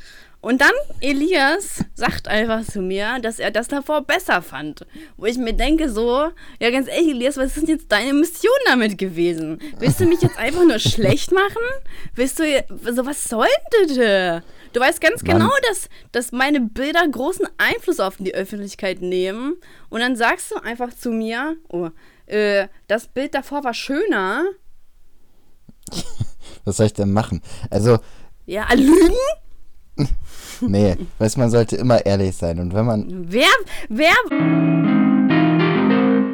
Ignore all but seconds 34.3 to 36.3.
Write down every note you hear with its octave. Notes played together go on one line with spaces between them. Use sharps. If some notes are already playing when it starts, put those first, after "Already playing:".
Already playing: C#4 D#4
E3
G#3 C4
E3 D#4 F4
F4 G4
G#3 C4
A#4 C5